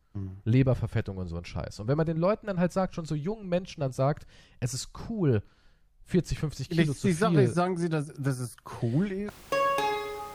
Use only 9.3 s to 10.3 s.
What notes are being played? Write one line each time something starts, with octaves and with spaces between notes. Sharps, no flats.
C#5
G#4